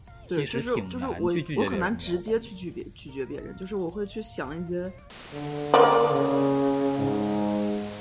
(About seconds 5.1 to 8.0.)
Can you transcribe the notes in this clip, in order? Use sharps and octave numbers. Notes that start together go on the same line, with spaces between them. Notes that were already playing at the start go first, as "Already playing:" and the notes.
D3
A#3 D5
C#3
G#2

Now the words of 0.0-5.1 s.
对，其实就是挺难就是我。我很难直接去拒别拒绝别人，就是我会去想一些